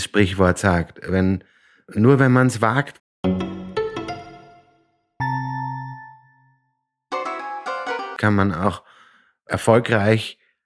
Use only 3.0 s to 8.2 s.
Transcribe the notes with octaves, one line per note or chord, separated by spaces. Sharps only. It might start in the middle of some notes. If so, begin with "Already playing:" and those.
F#2
E4
A4
E4
F5
C3 A5 A#5 A6
F#4 C5 D5 C6
E4 F#4 C#5 E5
G#5
C5 D5 F5 F#5
A#4 B4 F#5
G4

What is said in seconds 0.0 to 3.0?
Sprichwort sagt. Wenn, nur wenn man es wagt,